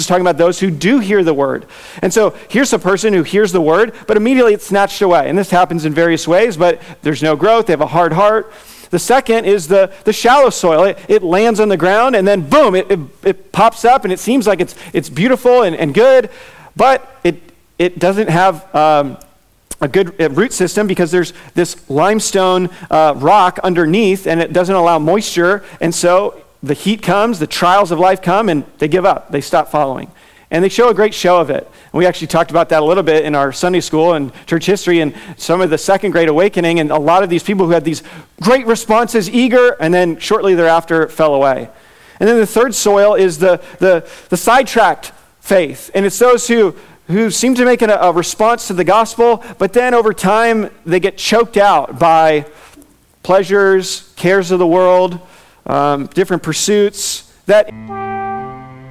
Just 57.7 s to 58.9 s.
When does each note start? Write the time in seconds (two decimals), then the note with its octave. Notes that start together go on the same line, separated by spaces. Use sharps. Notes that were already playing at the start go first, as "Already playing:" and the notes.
Already playing: A2
57.89 G4
58.37 C3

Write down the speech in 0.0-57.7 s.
is talking about those who do hear the word. And so here's a person who hears the word, but immediately it's snatched away. And this happens in various ways, but there's no growth. They have a hard heart. The second is the, the shallow soil. It, it lands on the ground and then boom, it, it, it pops up and it seems like it's, it's beautiful and, and good, but it, it doesn't have. Um, a good root system because there's this limestone uh, rock underneath and it doesn't allow moisture. And so the heat comes, the trials of life come, and they give up. They stop following. And they show a great show of it. And we actually talked about that a little bit in our Sunday school and church history and some of the second great awakening. And a lot of these people who had these great responses, eager, and then shortly thereafter fell away. And then the third soil is the, the, the sidetracked faith. And it's those who who seem to make a, a response to the gospel, but then over time they get choked out by pleasures, cares of the world, um, different pursuits that